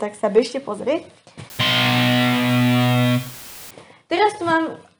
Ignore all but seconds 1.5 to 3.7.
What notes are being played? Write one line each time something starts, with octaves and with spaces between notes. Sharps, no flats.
B2 C6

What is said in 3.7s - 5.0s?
Teraz tu mám